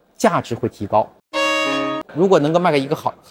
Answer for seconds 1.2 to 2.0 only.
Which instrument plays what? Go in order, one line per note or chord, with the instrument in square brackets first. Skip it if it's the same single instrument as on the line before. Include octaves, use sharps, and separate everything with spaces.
[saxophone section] D#4 [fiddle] C#5
[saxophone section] C#3